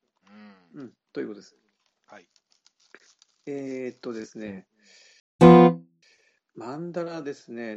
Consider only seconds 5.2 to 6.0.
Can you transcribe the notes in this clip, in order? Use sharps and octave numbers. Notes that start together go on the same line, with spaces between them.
F3 B3 F4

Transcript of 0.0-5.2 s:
うん。うん、ということです。はい。えーっとですね、